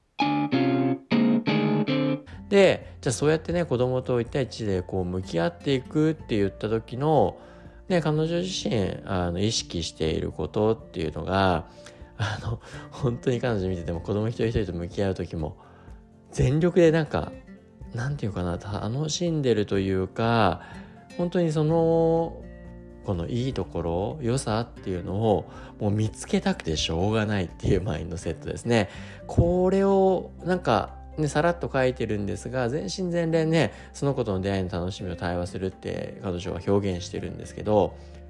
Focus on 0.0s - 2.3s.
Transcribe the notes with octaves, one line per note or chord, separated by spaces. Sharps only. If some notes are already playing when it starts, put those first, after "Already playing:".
D2 G#2 D4 G#5
C3 C#4 F4
D3 G#3 A#3 C4 D#4
D3 D#3 G#3 A3 D4 G#4
D3 C4